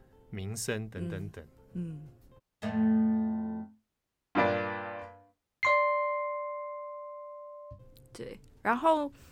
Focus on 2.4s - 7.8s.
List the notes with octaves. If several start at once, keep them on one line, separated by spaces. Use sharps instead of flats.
F2 A2 A3
G2 A#2 D4
D5 C6 C7